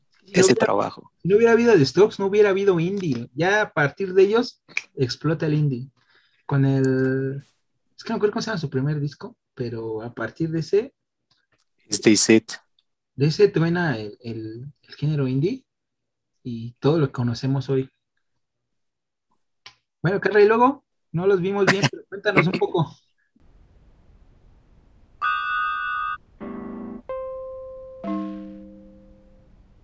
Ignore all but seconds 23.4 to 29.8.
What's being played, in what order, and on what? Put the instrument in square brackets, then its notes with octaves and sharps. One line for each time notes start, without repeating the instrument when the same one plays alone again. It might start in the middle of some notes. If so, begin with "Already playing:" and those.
[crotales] D6 D#6 F#6 G6
[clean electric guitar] A2 G3 B3 D4
[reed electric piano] C5
[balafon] G3 D#4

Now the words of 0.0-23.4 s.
ese trabajo. Si no hubiera habido The Strokes, no hubiera habido indie. Ya a partir de ellos explota el indie. Con el. Es que no recuerdo cómo se llama su primer disco, pero a partir de ese, Stay It. de ese truena el, el- el género indie y todo lo que conocemos hoy. Bueno, Carla, y luego no los vimos bien, pero cuéntanos un poco.